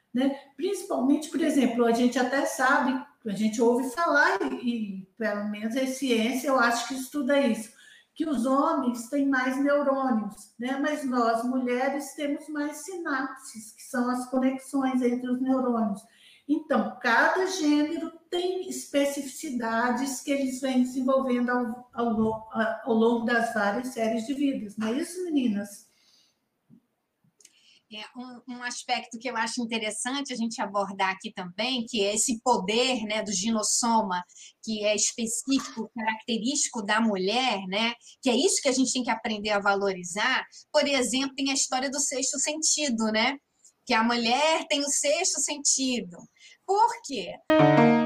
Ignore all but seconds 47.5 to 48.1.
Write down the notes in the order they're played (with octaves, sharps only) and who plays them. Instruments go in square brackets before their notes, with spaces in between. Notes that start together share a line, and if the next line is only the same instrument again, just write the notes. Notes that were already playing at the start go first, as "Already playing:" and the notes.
Already playing: [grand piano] D#4 D#5
[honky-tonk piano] D3
A#3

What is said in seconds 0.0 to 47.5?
Né? Principalmente, por exemplo, a gente até sabe, a gente ouve falar, e, e pelo menos é ciência, eu acho que estuda isso, que os homens têm mais neurônios, né? mas nós, mulheres, temos mais sinapses, que são as conexões entre os neurônios. Então, cada gênero tem especificidades que eles vêm desenvolvendo ao, ao, ao longo das várias séries de vidas, não é isso, meninas? É, um, um, aspecto que eu acho interessante a gente abordar aqui também, que é esse poder né, do ginossoma, que é específico, característico da mulher, né, que é isso que a gente tem que aprender a valorizar. Por exemplo, tem a história do sexto sentido, né? Que a mulher tem o sexto sentido. Por quê?